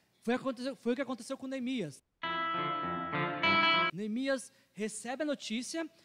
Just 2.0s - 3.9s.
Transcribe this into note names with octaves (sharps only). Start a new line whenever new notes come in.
F2 E4
D3 F3
F2
D3 F3
G2 E4
E4
F3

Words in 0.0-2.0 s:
Foi, foi o que aconteceu com Neemias.